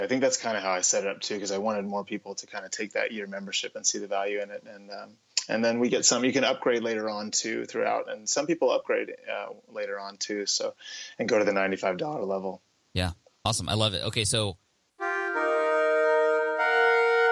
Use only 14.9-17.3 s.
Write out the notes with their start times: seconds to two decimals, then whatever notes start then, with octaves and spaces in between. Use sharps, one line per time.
15.00 F4 G4
15.35 D#4 A#4
16.58 A#4 F5 F#5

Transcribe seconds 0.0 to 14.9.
I think that's kind of how I set it up too, because I wanted more people to kind of take that year membership and see the value in it, and um, and then we get some. You can upgrade later on too throughout, and some people upgrade uh, later on too. So, and go to the ninety five dollar level. yeah awesome i love it okay so